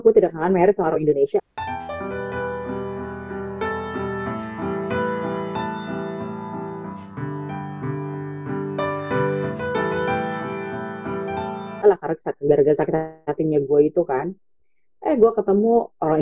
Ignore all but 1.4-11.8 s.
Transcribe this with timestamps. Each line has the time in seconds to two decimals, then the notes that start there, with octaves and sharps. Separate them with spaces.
1.58 A5
1.67 E2 G5
1.89 D5
2.00 B2 G3
2.11 B4
2.32 E2 B4
2.65 B2 G3
2.97 E2
3.29 B2 G3
3.61 E2 A4
3.94 B2 G3
4.26 A2
4.58 E3 G3
4.90 A2 B4
5.22 E3 G3
5.55 A2 A5
5.87 E3 G3
6.20 A2
6.52 E3 G3
6.84 G2
7.17 D3 G3
7.49 G2 G5
7.81 D3 G3
8.14 G2
8.46 D3 G3
8.78 G2 D5
9.11 D3 G3 B4
9.43 A2
9.59 B4
9.75 E3 G3 A4
9.92 B4
10.07 A2 G5
10.40 E3 G3
10.72 A2
11.05 E3 G3
11.28 G5
11.37 A2 A5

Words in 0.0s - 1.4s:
gue tidak akan married sama orang Indonesia